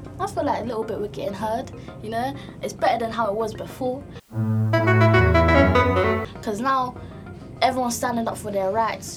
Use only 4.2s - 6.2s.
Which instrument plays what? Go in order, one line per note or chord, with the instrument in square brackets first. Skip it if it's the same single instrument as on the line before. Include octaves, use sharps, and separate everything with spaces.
[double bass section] A2
[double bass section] A2 [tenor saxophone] E4
[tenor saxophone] F#4
E4
[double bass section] E2 [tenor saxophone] F#4
[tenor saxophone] E4
E4
[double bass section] F#2 [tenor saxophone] C#4
[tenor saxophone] B3
F#3
A3